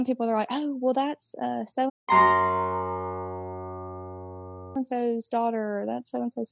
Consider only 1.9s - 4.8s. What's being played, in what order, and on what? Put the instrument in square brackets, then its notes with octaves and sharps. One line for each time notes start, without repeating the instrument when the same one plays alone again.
[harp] F#2 A#5 C6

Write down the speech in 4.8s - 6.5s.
and so's daughter, that's so and so's